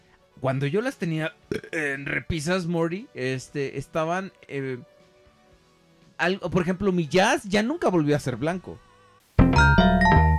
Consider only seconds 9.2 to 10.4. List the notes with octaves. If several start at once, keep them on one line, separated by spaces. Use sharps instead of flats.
E1 F3 C4
C#2 C#3 A#5 F6 G6
D#1 F#3 G3 E5 F5
A5 A#6
D#2